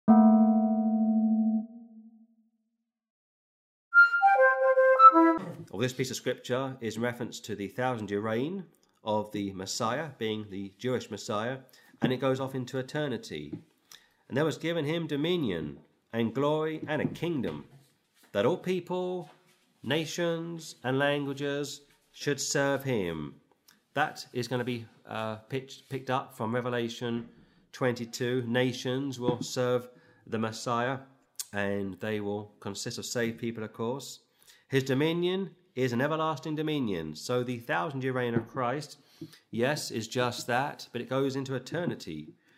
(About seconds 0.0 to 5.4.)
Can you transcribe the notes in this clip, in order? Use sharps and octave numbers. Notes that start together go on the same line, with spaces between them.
A3 A#3 F#5
F6
G5
C5
C5
C5
E6
E4